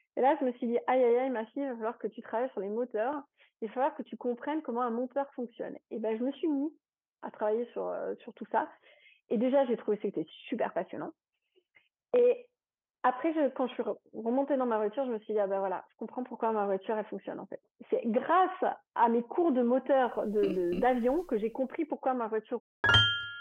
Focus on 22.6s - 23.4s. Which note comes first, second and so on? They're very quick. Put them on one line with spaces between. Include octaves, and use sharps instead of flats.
G#6 F6 G7